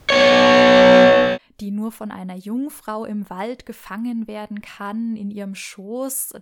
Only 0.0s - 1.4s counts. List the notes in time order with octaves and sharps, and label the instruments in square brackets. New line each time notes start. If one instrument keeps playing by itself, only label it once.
[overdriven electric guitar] B3 C#5